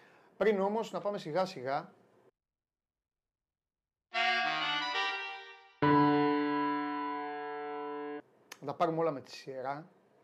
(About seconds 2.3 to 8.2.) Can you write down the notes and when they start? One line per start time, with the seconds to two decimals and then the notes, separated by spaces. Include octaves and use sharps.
4.14 A#3 F#4 F5
4.45 D#3
4.60 D4 F#5
4.81 B5
4.94 G4 A#4
5.82 D3 B5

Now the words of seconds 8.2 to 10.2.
να τα πάρουμε όλα με τη σειρά.